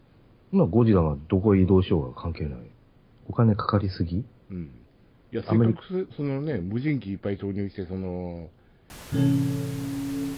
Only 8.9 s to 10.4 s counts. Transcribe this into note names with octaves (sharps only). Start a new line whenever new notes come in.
A2 C3 E3 C#4 A4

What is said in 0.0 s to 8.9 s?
今ゴジラがどこへ移動しようが関係ない。お金かかりすぎうん。いや、せっかくそそのね、無人機いっぱい投入して、その、